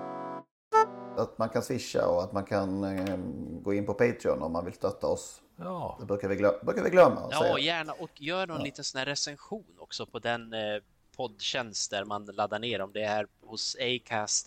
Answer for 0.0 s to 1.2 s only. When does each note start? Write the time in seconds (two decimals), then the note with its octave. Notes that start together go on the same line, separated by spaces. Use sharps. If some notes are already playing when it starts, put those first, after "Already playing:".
Already playing: C#3 F#3 B3 E4
0.73 B2 G3 B3 A4